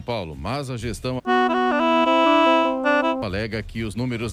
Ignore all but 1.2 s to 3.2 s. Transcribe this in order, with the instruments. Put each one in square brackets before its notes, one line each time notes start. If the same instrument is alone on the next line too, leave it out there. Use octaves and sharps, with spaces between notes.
[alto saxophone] B3 [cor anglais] F#4
[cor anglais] E4
F#4
D4
E4
[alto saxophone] C4 [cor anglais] E4
[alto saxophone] D4
C4
C4
[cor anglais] D4
E4